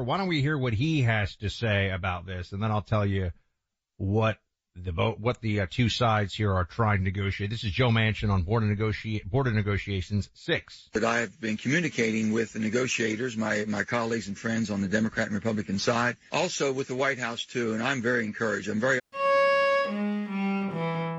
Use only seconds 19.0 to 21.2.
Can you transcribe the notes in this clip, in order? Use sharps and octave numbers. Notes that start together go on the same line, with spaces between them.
C#5
G#3
G3
E3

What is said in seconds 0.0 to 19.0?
Why don't we hear what he has to say about this? And then I'll tell you what the vote, what the uh, two sides here are trying to negotiate. This is Joe Manchin on border negotiate, border negotiations six. That I have been communicating with the negotiators, my, my colleagues and friends on the Democrat and Republican side, also with the White House too, and I'm very encouraged. I'm very